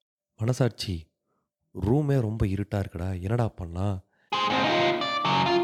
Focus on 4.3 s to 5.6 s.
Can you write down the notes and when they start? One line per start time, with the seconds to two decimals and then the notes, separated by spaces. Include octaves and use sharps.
4.33 G#4 C5
4.50 G#2 C4
4.64 D#4 F4
5.01 D5
5.25 C#3 F#3
5.46 F4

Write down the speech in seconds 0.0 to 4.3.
மனசாட்சி. ரூமே ரொம்ப இருட்டாக இருக்குடா என்னடா பண்ணலாம்?